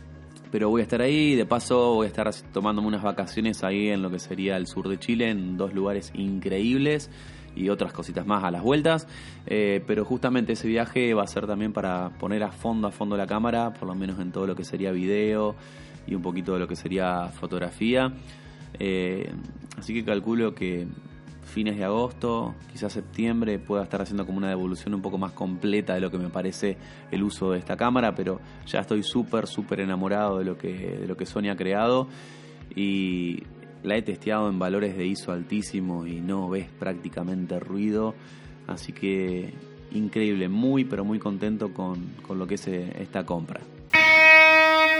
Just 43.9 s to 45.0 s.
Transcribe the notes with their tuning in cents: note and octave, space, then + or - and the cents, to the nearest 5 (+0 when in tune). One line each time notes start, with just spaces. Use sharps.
D#4 +30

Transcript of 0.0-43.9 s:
pero voy a estar ahí. De paso, voy a estar tomándome unas vacaciones ahí en lo que sería el sur de Chile, en dos lugares increíbles y otras cositas más a las vueltas. Eh, pero justamente ese viaje va a ser también para poner a fondo, a fondo la cámara, por lo menos en todo lo que sería video y un poquito de lo que sería fotografía. Eh, así que calculo que fines de agosto, quizás septiembre, pueda estar haciendo como una devolución un poco más completa de lo que me parece el uso de esta cámara, pero ya estoy súper, súper enamorado de lo, que, de lo que Sony ha creado y la he testeado en valores de ISO altísimo y no ves prácticamente ruido, así que increíble, muy pero muy contento con, lo que es eh, esta compra.